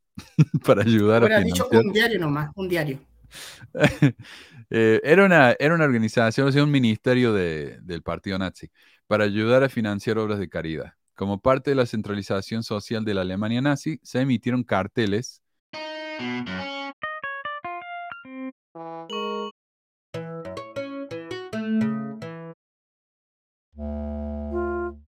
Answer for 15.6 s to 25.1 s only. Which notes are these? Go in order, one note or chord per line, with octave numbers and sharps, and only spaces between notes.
D#4
B2
F#2
C#4
D#5
C#5
D5
F4
F5
F6
C4
E3
G#3 A#4 C#6 F#7
E3
F#2
C#5
C#4
E3
F#4
A3
C#3
E3
D2
F4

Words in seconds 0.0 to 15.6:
para ayudar Hubiera a dicho financiar. un diario nomás, un diario. Eh, era, una, era una organización, o sea, un ministerio de- del partido nazi para ayudar a financiar obras de caridad. Como parte de la centralización social de la Alemania nazi, se emitieron carteles